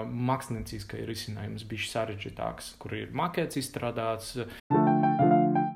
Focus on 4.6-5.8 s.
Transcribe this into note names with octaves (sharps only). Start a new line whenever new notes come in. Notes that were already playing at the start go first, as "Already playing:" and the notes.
D3 F3 A3 A5
G5
G5
D3 F3 A3 F5
F5
G5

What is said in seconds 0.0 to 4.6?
mākslinieckais risinājums, bijis sarežģītāks, kur ir makets izstrādāts